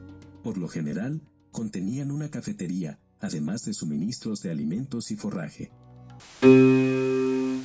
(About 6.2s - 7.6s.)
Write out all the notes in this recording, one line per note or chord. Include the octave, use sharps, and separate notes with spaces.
C3